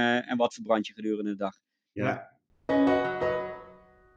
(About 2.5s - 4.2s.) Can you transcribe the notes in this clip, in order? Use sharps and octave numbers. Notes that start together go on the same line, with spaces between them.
C#4 B4 D#5
F#4 B4 D#5
F#3
F#3 B4 D#5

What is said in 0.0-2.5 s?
en wat verbrand je gedurende de dag. Ja.